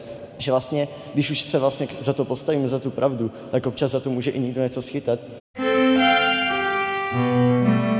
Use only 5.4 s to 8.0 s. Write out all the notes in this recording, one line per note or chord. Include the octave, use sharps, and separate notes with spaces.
C4 A4
F5 G5
G4
B2
G3 A3